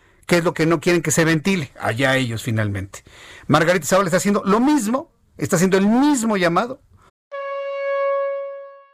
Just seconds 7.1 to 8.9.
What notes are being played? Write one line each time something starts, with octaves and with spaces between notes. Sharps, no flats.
C#5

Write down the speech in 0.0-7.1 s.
qué es lo que no quieren que se ventile. Allá ellos finalmente. Margarita Zavala está haciendo lo mismo, está haciendo el mismo llamado